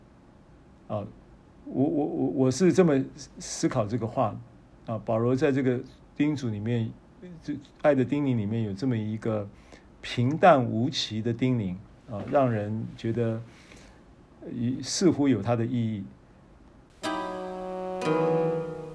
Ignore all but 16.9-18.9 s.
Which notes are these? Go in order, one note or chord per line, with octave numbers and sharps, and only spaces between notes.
F#3 D#4 E4 G4
D#3 E3 B3